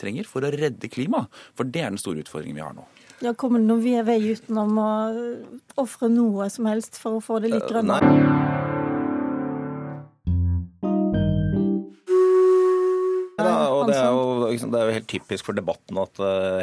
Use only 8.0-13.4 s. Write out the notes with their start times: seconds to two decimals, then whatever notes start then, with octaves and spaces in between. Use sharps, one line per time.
8.01 F#2 A2 D3 C4 D4
10.27 F2
10.83 G3 D#4 F4 D#5
11.12 A1 G2 D#3 A#3 D#4 G6
11.53 G3 D4 E4 G4
12.08 F#4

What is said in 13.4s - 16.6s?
Nei da, og det er, jo, det er jo helt typisk for debatten at uh,